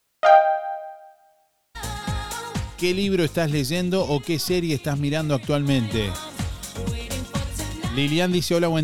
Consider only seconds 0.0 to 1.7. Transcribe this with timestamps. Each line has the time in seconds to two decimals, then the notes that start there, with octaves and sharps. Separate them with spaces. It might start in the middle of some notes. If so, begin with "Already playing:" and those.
0.23 D#5 F5 G5